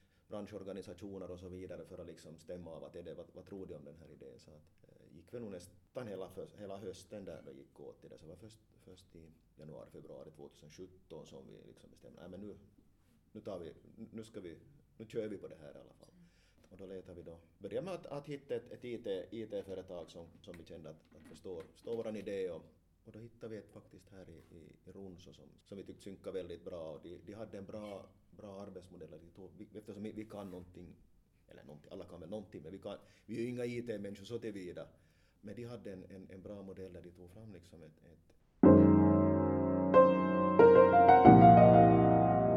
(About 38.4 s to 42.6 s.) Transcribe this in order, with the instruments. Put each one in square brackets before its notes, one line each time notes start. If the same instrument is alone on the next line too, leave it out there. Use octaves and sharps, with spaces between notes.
[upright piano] F#2 D#3 G#3 C5
C5
A#4
C5
F5
F#5
C2 A#2 F3 F#5
F5
D#5
F5